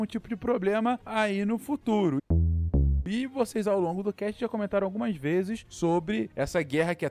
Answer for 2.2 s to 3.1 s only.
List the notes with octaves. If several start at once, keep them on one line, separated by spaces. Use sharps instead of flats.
E2
C#2